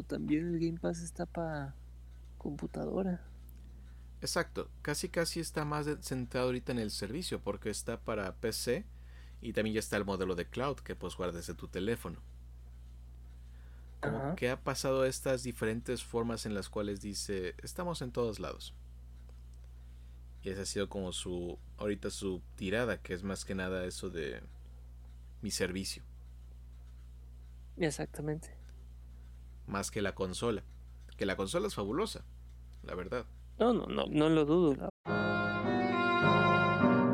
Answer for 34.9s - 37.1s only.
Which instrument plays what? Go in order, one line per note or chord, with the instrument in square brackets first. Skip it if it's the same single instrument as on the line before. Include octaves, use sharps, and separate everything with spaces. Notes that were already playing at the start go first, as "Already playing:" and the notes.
[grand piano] A#1 G#2 E3 [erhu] F4
[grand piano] A#2 G3 B3 E4 [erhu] F#4
[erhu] F4
[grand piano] A#1 G#2 D#3 F#3
C2 B2 F#3 A#3 D4